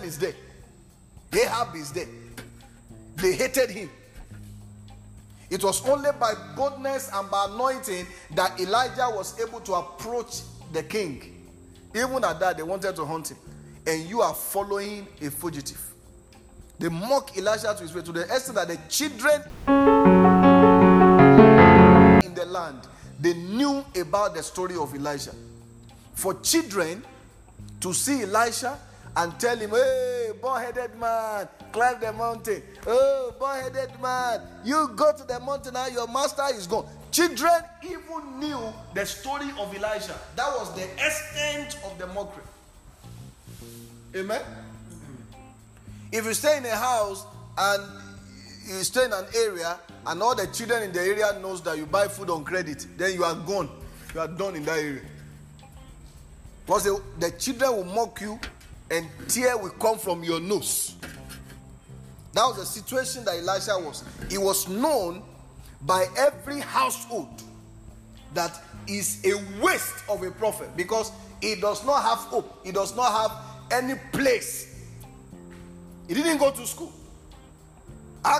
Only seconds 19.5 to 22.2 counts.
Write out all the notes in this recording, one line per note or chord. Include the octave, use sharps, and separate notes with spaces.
C#4
A4
F#3
F#4
C#4
A4
F#3
F#4
C#3
A3
F2
F#3
C#3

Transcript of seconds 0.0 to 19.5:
is there, Ahab is there. They hated him. It was only by boldness and by anointing that Elijah was able to approach the king. Even at that, they wanted to hunt him. And you are following a fugitive. They mock Elijah to his face to the extent that the children